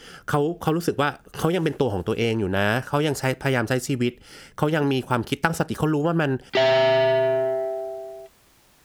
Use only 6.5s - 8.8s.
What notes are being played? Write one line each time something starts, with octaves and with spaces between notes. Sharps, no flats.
G4 E5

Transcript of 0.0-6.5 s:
เขาเขารู้สึกว่าเขายังเป็นตัวของตัวเองอยู่นะ เขายังใช้พยายามใช้ชีวิตเขายังมีความคิดตั้งสติเขารู้ว่ามัน